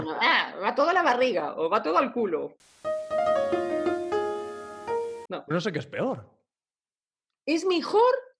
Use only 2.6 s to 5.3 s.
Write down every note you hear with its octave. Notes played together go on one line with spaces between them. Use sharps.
D#5
D#5
F5
D#5
C#5
F4
D#4
F4
G#4
A#4